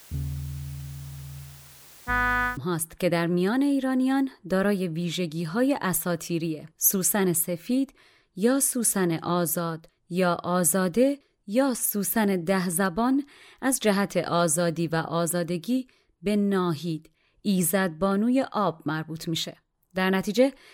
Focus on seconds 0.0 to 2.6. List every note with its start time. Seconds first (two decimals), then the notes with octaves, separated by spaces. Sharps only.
0.11 D#2 C#3
2.08 G#1 B3